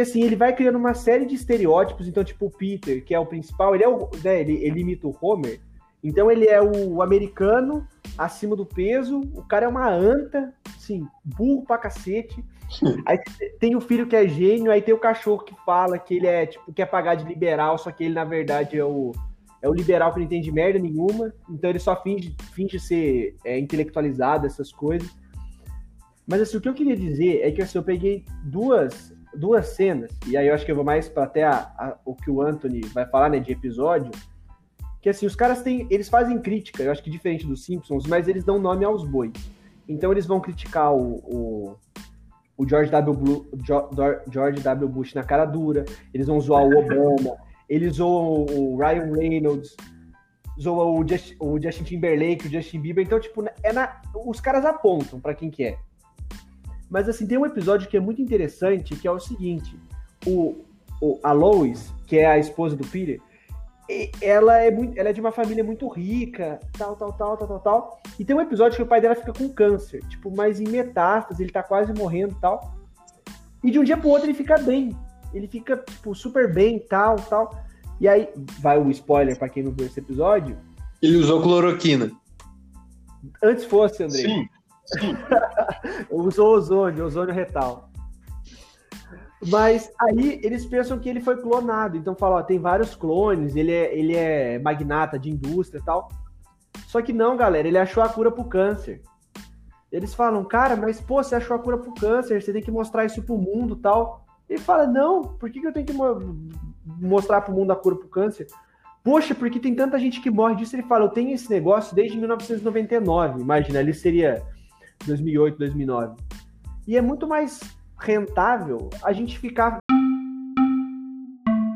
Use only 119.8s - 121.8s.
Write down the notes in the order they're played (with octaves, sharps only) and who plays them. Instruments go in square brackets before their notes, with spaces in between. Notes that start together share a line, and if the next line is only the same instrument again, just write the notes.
[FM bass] C4
C4
B3
A3